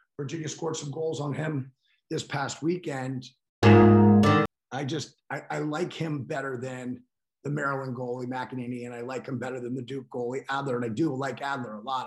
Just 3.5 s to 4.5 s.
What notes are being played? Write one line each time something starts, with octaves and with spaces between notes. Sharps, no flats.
G#2 A#3 F4
D3 D#3